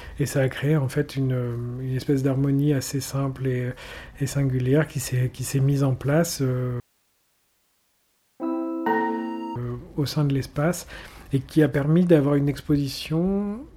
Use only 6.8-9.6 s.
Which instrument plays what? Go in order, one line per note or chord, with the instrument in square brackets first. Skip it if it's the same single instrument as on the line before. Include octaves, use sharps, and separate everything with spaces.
[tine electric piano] C4 E4 E6
[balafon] A#3 A4 [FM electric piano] A#5